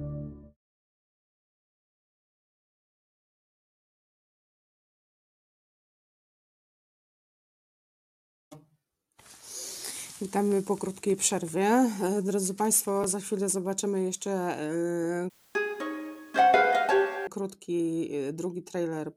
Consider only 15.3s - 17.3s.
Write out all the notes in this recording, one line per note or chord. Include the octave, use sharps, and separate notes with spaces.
G#4
D#4 C#5
C#4 C5 D5 F#5
G#4 B4 F5
D#5 F5
G4 C#5 A5